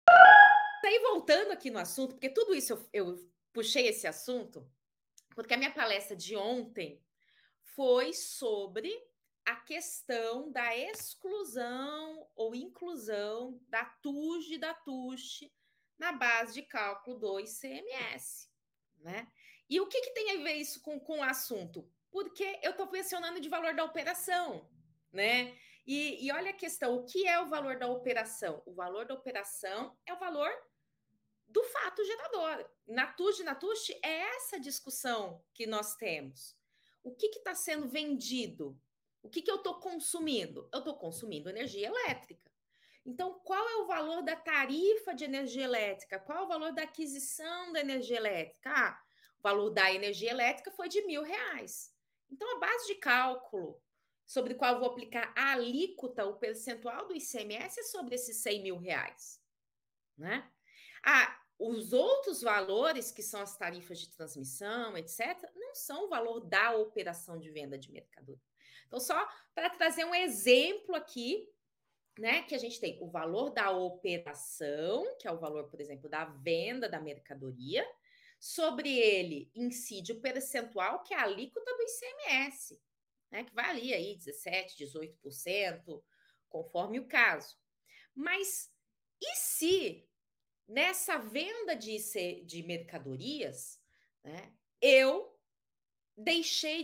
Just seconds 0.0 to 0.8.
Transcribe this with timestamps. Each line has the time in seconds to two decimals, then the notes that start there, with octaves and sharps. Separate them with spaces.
0.08 F5
0.16 F#5
0.25 G#5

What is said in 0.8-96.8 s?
aí, voltando aqui no assunto, porque tudo isso eu, eu puxei esse assunto, porque a minha palestra de ontem foi sobre a questão da exclusão ou inclusão da TUJ e da TUSH na base de cálculo do ICMS, né? E o que, que tem a ver isso com, com o assunto? Porque eu estou mencionando de valor da operação, né? E, e olha a questão: o que é o valor da operação? O valor da operação é o valor do fato gerador. Na TUJ e na TUSH é essa discussão que nós temos. O que está sendo vendido? O que, que eu estou consumindo? Eu estou consumindo energia elétrica. Então, qual é o valor da tarifa de energia elétrica? Qual é o valor da aquisição da energia elétrica? Ah, o valor da energia elétrica foi de mil reais. Então, a base de cálculo sobre qual vou aplicar a alíquota, o percentual do ICMS, é sobre esses 100 mil reais. Né? Ah, os outros valores, que são as tarifas de transmissão, etc., não são o valor da operação de venda de mercadoria. Então, só para trazer um exemplo aqui né, que a gente tem o valor da operação, que é o valor, por exemplo, da venda da mercadoria, sobre ele incide o percentual, que é a alíquota do ICMS, né, que vai ali aí 17, 18%, conforme o caso. Mas e se nessa venda de, de mercadorias, né, eu deixei